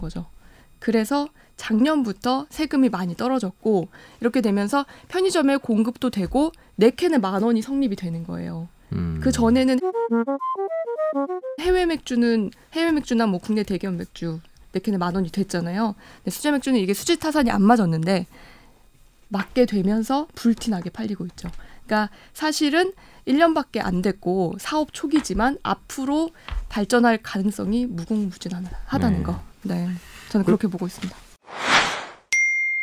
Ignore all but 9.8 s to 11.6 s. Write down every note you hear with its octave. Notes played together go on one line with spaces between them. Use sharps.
F#4
A#4
A#3
C#4
C6
G4
E5
A#4
D#5
C#4
F#4
C5